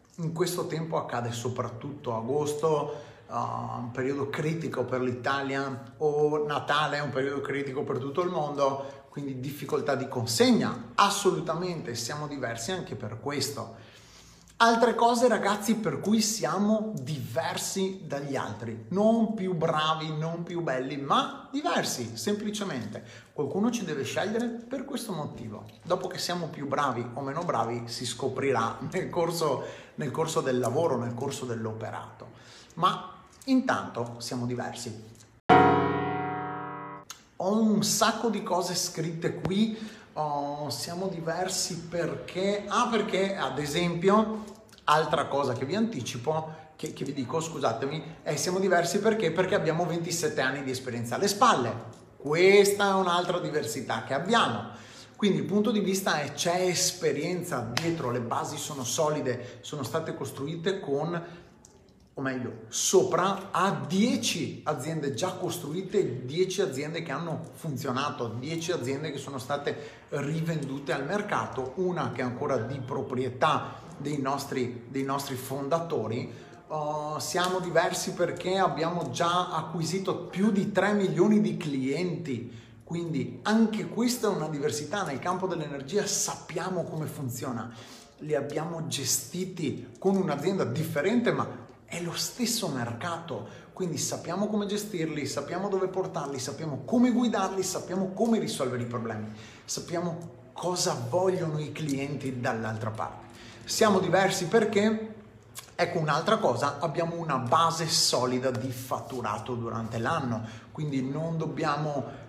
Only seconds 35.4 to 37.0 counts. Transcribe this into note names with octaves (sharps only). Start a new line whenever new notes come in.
G2 C#3 F3 A#4 F#5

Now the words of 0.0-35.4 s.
In questo tempo accade soprattutto agosto, uh, un periodo critico per l'Italia o Natale è un periodo critico per tutto il mondo, quindi difficoltà di consegna, assolutamente siamo diversi anche per questo. Altre cose ragazzi per cui siamo diversi dagli altri, non più bravi, non più belli, ma diversi semplicemente. Qualcuno ci deve scegliere per questo motivo. Dopo che siamo più bravi o meno bravi si scoprirà nel corso, nel corso del lavoro, nel corso dell'operato. Ma Intanto siamo diversi.